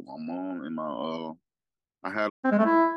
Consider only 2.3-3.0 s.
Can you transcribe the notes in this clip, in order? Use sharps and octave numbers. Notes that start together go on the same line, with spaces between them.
C4
G#3
A3
E4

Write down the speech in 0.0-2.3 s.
my mom and my uh I had